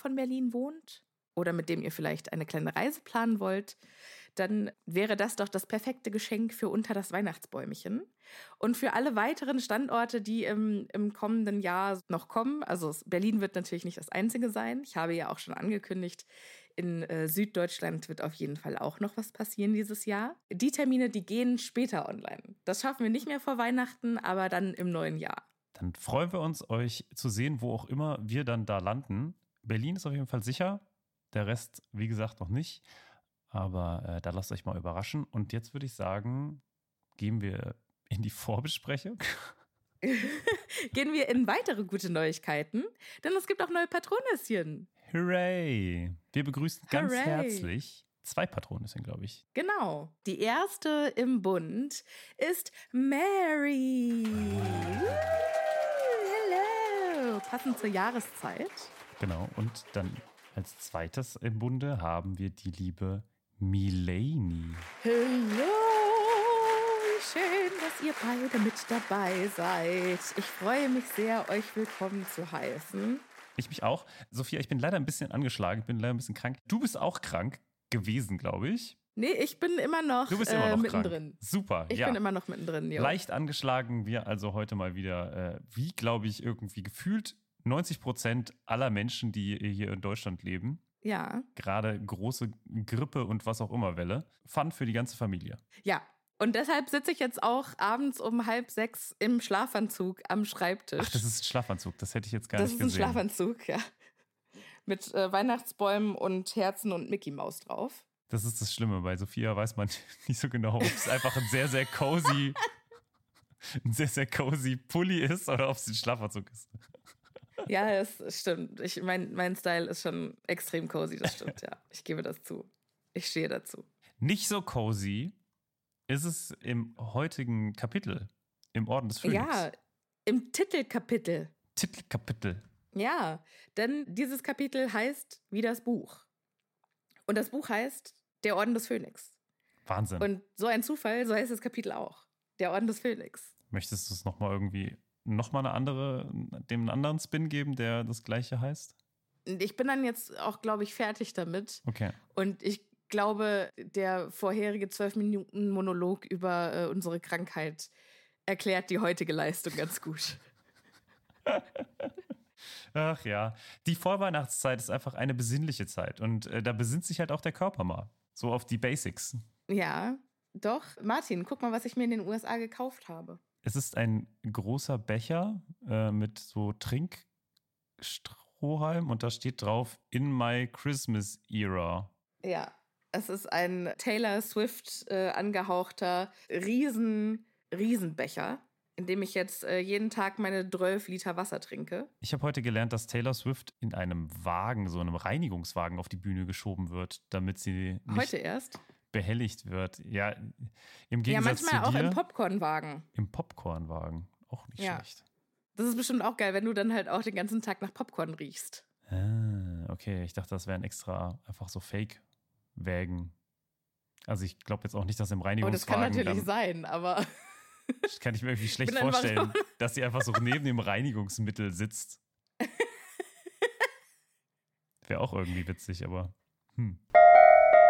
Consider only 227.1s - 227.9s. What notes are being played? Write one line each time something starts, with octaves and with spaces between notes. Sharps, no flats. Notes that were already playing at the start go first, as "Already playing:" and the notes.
D#5 F5
E5 F#5
D#5 F5